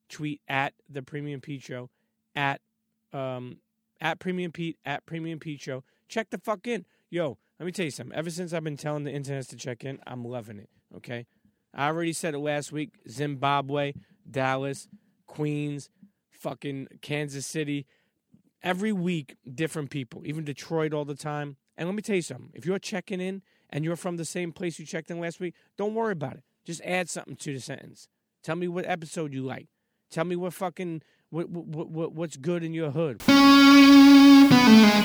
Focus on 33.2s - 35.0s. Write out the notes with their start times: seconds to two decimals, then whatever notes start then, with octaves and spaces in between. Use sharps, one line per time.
33.29 C#4
34.52 B3
34.67 A3
34.83 G#3